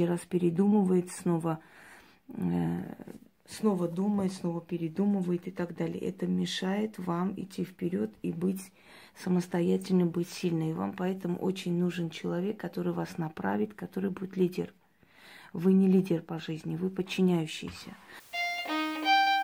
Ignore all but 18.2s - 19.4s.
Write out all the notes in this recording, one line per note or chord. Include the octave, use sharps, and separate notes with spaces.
F5
D#4
G5